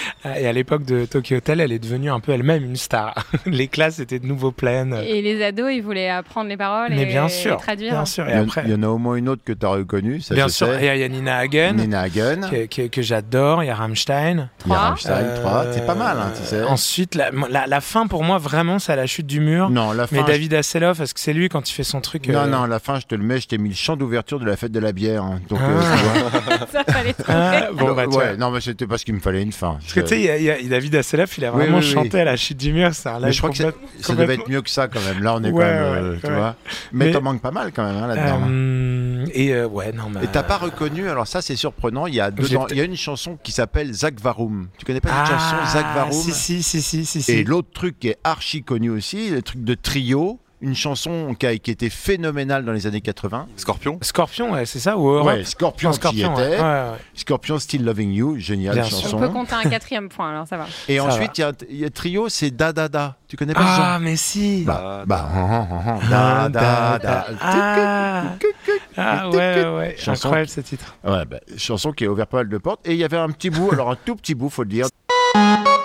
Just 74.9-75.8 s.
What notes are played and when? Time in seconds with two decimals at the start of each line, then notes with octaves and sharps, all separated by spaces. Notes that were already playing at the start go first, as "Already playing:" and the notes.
75.10 B4
75.35 G#3
75.66 C#5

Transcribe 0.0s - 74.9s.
et à l'époque de Tokyo Hotel, elle est devenue un peu elle-même une star. Les classes étaient de nouveau pleines. Et les ados, ils voulaient apprendre les paroles Mais et, bien et sûr, traduire. bien sûr. Il Et y, en- après, il y en a au moins une autre que tu as reconnue, ça bien sûr, et il y a Nina Hagen, Nina Hagen. que, que- que j'adore. Il y a Rammstein. Il y a Trois. Rammstein, Euh, trois. C'est pas mal, hein, tu sais. Ensuite, la, la, la fin, pour moi, vraiment, c'est à la chute du mur. Non, la fin. Mais David Hasselhoff, parce que c'est lui quand il fait son truc. Non, euh, non, la fin, je te le mets, je t'ai mis le chant d'ouverture de la fête de la bière. hein. Donc, Ah. euh, vois. Ça fallait trouver. ah, bon, bah, tu vois. ouais, non, mais c'était parce qu'il me fallait une fin. Parce que tu sais, il y a- il y, a David Hasselhoff, il a vraiment oui, oui. chanté à la chute du mur. Un Mais je crois que ça, complète- ça devait être mieux que ça quand même. Là, on est Ouais, quand même, euh, ouais, tu vois. Mais, Mais- t'en manques pas mal quand même hein, là-dedans. hein. Euh, et ouais, non, mais. Et t'as pas reconnu, alors ça c'est surprenant, il y a, il y une chanson qui s'appelle Zach Varum. Tu connais pas cette Ah, chanson Zach Varum Si, si, si, si, si. si. Et l'autre truc qui est archi connu aussi, le truc de trio, une chanson qui a qui était phénoménale dans les années 80. Scorpion Scorpion, ouais, c'est ça Ou Europe Ouais, Scorpion, Scorpion, qui ouais. était. Ouais, ouais. Scorpion Still Loving You, géniale Bien On chanson. peut compter un quatrième point, alors ça va. Et Ça ensuite, il y a, il y a trio, c'est Da Da Da. Tu connais pas Ah, mais si Bah, bah, Da Da Da. Ah, ah ouais, ouais. Chanson- Incroyable ce titre. Ouais, bah, chanson qui a ouvert pas mal de portes. Et il y avait un petit bout, alors un tout petit bout, faut le dire,